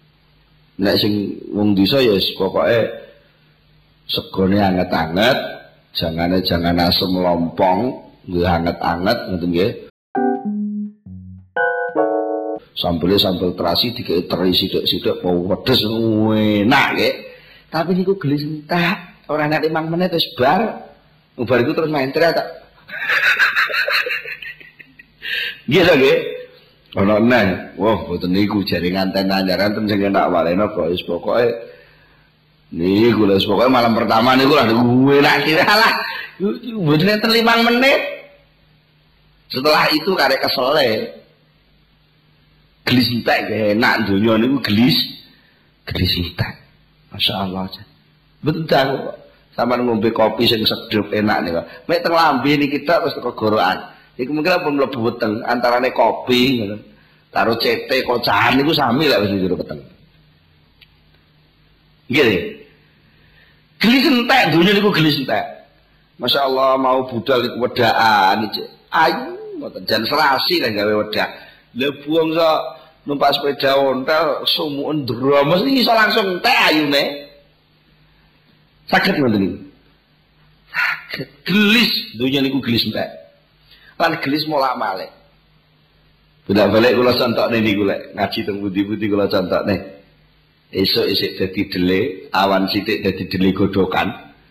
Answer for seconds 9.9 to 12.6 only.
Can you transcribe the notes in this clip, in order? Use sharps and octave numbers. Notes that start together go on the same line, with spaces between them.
B3 C#4 G4 F#5 G5
G#3
F#2
B4 C5 F5 G#5 F#6 G6
D#4 A4 A#4 C#5 E5 F#5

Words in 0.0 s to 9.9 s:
nek sing wong desa ya pokoke segone anget-anget jangane jangan asem lompong nggih anget-anget ngoten nggih